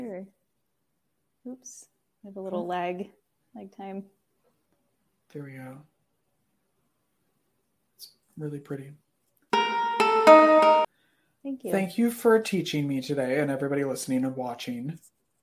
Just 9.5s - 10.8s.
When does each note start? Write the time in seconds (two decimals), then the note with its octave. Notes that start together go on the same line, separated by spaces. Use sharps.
9.53 A#4
10.00 A4
10.27 D#4
10.62 A#4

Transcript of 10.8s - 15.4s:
Thank you. Thank you for teaching me today and everybody listening and watching.